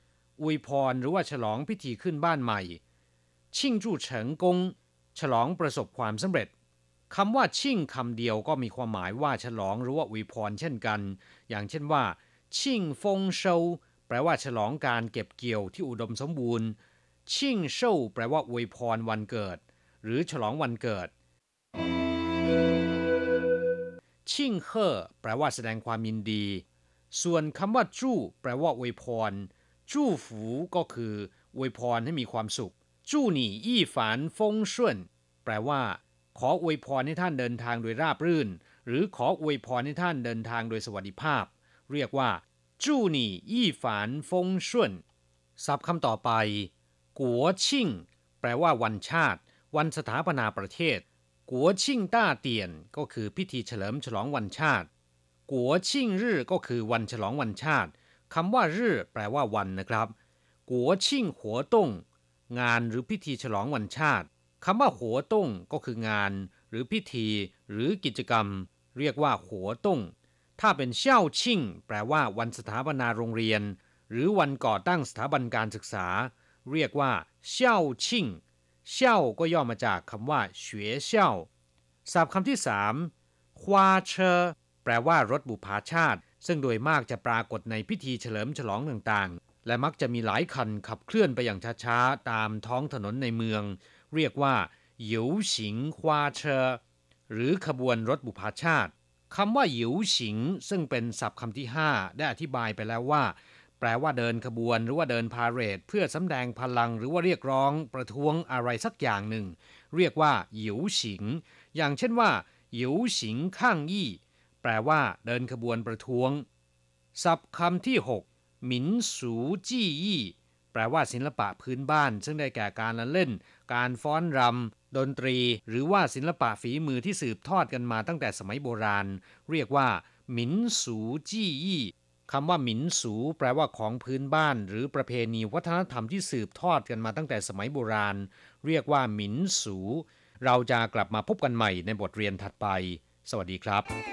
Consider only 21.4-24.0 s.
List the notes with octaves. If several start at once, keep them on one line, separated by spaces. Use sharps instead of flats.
F2 E4
B4